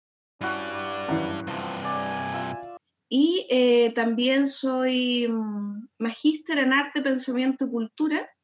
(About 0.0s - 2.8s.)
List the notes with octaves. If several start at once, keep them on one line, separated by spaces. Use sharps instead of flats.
G2 G3 C#4 E4 F#4
D5
F#2 E3
G2 C3 F3
D5 G#5
F4 E5